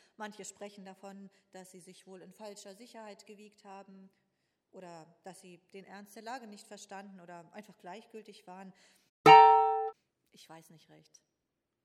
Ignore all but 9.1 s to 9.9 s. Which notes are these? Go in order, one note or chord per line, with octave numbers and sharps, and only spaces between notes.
A4 G5 A#5